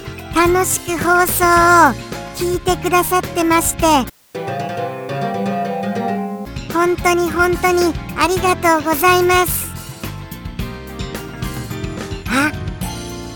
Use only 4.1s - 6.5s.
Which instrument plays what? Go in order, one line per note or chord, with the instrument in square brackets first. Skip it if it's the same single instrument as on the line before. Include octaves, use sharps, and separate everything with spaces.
[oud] E3 G3
C#3 F3
E3
F3
C3 E3
C#3 F3
G3 A#3
E3 G3
C#3 F3
E3 G3
F3 G#3
G3 A#3
G#3 C4